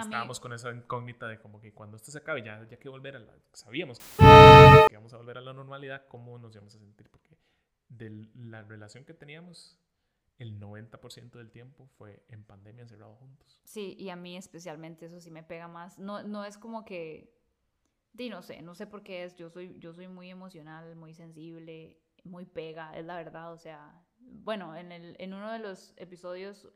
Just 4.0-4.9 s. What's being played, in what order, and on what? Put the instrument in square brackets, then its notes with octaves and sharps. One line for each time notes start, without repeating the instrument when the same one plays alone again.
[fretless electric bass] F#1 B1 C#3 [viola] A4 D#5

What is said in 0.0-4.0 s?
estábamos con esa incógnita de como que cuando esto se acabe ya, ya que volver a la, sabíamos